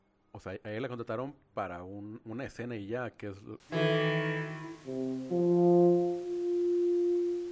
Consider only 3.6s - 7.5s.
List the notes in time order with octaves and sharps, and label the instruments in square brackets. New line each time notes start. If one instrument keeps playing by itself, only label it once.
[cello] D#3 [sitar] E3 [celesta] F#4 A4 E5
[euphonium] C3
F3
F4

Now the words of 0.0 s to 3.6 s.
O sea, a ella la contrataron para un, una escena y ya, que es, o